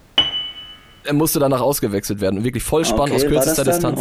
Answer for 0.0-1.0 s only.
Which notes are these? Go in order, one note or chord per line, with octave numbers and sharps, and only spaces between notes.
F#7